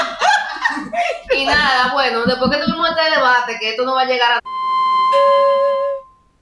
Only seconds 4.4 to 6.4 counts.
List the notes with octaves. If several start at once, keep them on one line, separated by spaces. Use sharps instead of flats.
C6
C#5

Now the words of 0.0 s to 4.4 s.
y nada, bueno, después que tuvimos este debate, que esto no va a llegar a